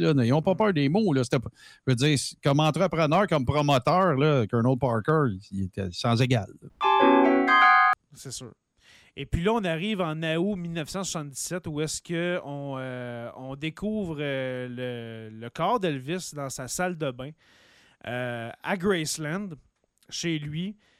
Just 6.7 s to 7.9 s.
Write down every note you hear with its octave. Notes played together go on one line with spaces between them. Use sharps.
G4 G#5 A5 C6 D6
B3 C#4 E4 F#4 B4 C#5
E5 F#5 G5
C6 D#6 G6 G#6 C7
F#5 G5 D#6 F6 F#6 G#6